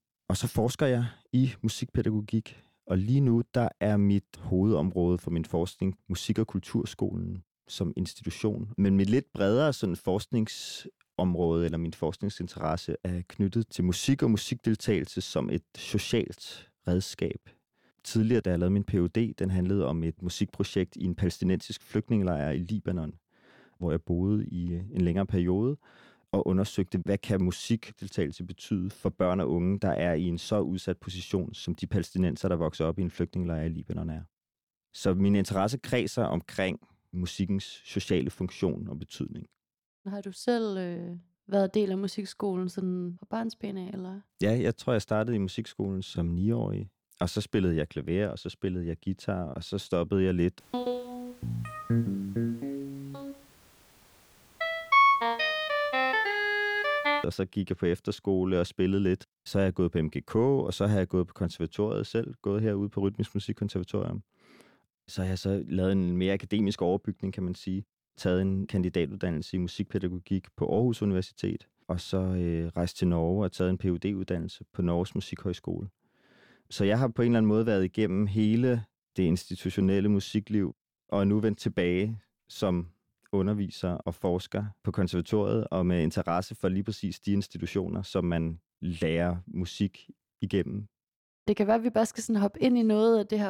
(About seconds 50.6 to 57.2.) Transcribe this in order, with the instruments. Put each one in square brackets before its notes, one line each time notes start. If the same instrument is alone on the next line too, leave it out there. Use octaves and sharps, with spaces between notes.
[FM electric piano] B3
B3
A#1
D#5
A#2
G2
A#2
C#3
C#4
[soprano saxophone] E5
C#6
A#3
D#5
D5
C4
A4
G#4
D5
D4